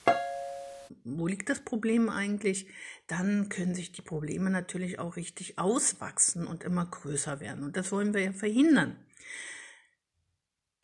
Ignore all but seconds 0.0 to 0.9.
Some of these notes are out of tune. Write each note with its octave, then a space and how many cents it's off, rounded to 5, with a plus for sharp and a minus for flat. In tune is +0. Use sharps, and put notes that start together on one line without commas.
C#5 +0 F5 +0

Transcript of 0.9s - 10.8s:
wo liegt das Problem eigentlich, dann können sich die Probleme natürlich auch richtig auswachsen und immer größer werden. Und das wollen wir ja verhindern.